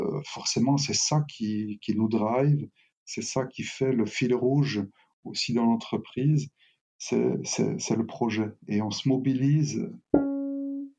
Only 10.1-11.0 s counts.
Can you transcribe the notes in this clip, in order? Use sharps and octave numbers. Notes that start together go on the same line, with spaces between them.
C#4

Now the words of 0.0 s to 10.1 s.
forcément, c'est ça qui, qui, nous drive, c'est ça qui fait le fil rouge aussi dans l'entreprise, c'est le projet. Et on se mobilise